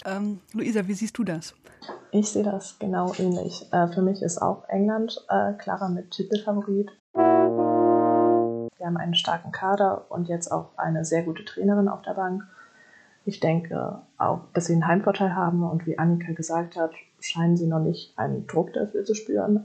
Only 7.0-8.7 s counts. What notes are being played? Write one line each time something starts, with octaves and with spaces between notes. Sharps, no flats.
A#2 E4 F#4
D#4 F4